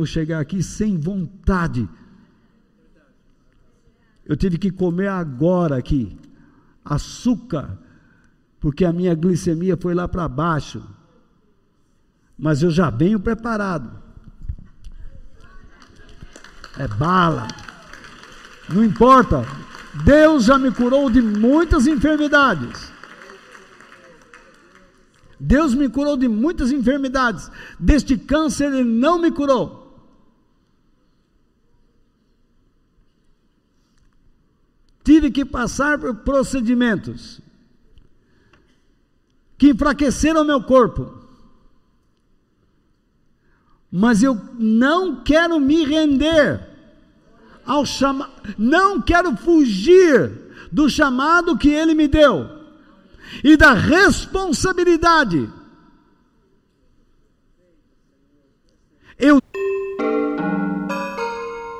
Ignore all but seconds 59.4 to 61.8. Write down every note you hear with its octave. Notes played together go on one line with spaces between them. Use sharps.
G4 E7
A#3 D4 A4 B4
F3 G3 A#3 D4 D#4
C#5 B5 D6 F6 G#6 D#7
A#4 A#5 C6 F6